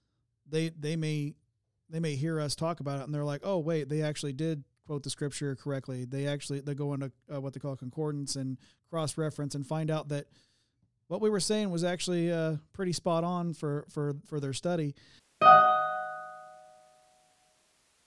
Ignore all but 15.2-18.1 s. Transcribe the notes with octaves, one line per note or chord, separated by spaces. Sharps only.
D#5 F#5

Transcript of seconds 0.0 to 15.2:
they they may they may hear us talk about it and they're like oh wait they actually did quote the scripture correctly they actually they go into uh, what they call concordance and cross reference and find out that what we were saying was actually uh, pretty spot on for for for their study